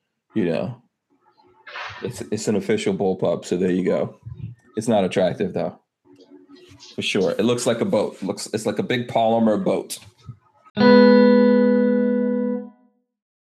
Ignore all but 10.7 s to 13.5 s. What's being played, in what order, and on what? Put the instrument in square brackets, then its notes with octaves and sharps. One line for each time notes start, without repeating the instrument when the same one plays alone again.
[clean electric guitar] G#3 B3